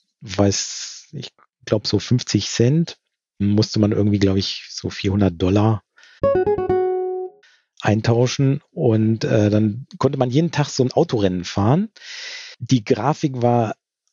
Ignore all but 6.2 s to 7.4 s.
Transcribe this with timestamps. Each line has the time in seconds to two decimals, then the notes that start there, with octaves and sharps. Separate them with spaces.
6.24 C#5
6.35 F#4
6.46 G#4
6.58 F#4
6.69 F#4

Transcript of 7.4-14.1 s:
eintauschen und äh, dann konnte man jeden Tag so ein Autorennen fahren. Die Grafik war